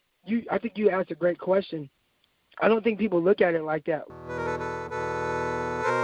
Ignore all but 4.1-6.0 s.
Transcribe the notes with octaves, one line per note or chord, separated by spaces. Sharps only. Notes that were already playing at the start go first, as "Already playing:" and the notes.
Already playing: E2 B2
B4
A#4
A4 B4
A4 B4
E2 B2 A4 B4
B2 A#4 C5